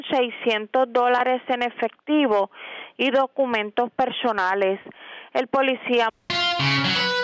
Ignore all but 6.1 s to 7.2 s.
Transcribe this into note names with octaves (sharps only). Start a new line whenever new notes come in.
F4
C#3
F#3
B4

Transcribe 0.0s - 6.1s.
600 dólares en efectivo y documentos personales. El policía